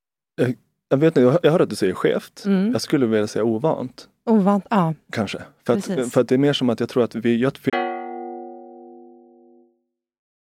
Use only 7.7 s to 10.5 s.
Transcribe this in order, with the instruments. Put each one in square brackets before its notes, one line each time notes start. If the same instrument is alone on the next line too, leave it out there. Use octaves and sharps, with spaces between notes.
[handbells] B3 F4 A#4 C#5 F#5 G5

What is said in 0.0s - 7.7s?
Jag, vet inte, jag jag hör att du säger skevt. Mm. Jag skulle vilja säga ovant. Ovant, ja. Kanske. För att, för att det är mer som att jag tror att vi, jag, för